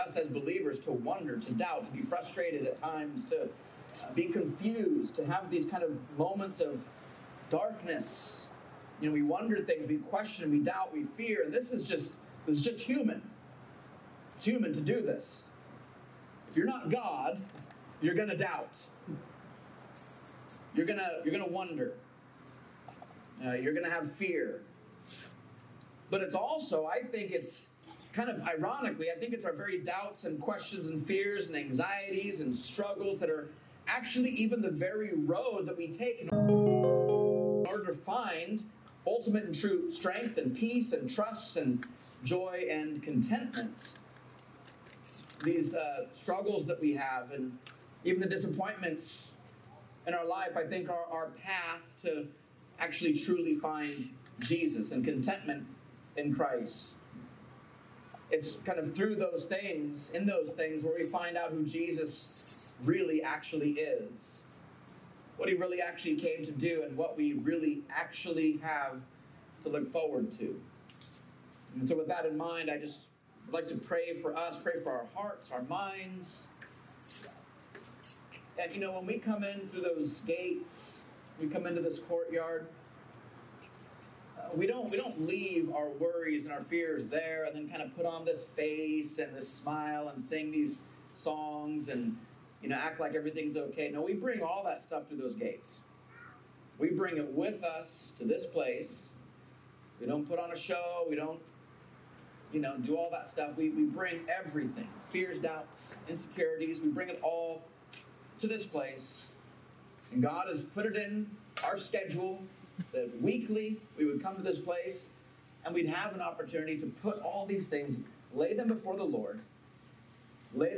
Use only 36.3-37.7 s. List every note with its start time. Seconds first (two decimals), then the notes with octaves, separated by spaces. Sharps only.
36.32 C3 D#3 G#3 D#5
36.49 G#4
36.66 F#4
36.84 C5
37.09 G#4